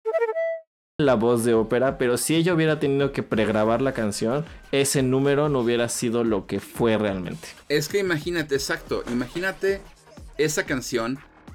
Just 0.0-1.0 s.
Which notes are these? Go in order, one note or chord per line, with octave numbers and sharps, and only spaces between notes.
A4
E5
A#4
A4
E5